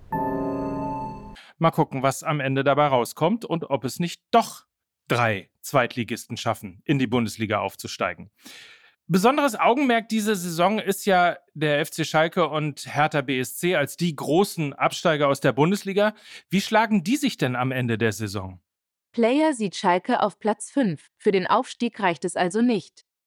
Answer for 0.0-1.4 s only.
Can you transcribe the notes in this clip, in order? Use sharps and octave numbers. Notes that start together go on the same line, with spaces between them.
F#2 C3 E3 G#3 C#4 A5